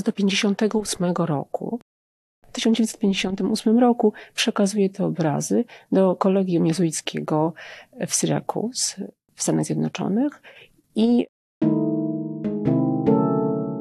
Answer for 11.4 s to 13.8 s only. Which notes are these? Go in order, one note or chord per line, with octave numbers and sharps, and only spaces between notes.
D#3 G3 A3 D#4 E4
G#3
C3 D#3 C4 E4
D3 F#3 A3 C#4 A4 A#4